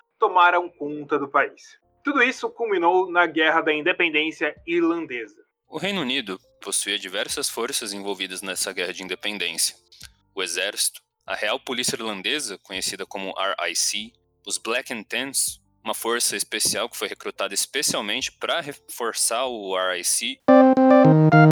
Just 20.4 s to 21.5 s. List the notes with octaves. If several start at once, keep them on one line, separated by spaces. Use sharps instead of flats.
C4 D5
C4
D5
D#3
D#3 F5